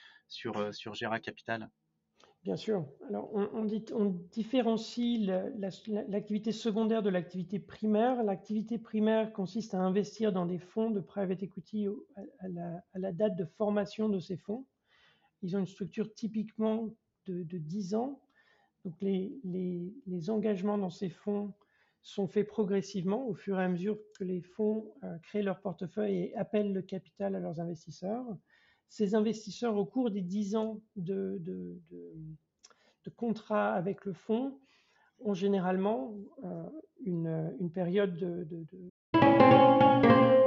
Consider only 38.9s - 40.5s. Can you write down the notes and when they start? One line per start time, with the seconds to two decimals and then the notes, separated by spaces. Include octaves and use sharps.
39.14 E4
39.22 C#4
39.40 C4
39.51 C#4
39.81 C#4
40.03 A#3
40.10 C4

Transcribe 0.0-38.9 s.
sur, sur Gera Capital? Bien sûr. Alors, on, différencie l'activité secondaire de l'activité primaire. L'activité primaire consiste à investir dans des fonds de private equity à la, à la, date de formation de ces fonds. Ils ont une structure typiquement de, de 10 ans. Donc les, engagements dans ces fonds sont faits progressivement au fur et à mesure que les fonds euh, créent leur portefeuille et appellent le capital à leurs investisseurs. Ces investisseurs, au cours des 10 ans de, contrat avec le fonds, ont généralement euh, une, période de,